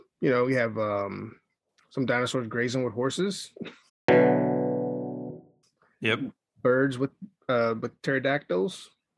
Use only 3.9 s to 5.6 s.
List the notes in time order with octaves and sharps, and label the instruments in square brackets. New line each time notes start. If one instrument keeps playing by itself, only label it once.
[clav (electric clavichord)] B2 D3 E3 F#3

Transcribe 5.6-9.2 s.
Yep. birds with uh, pterodactyls.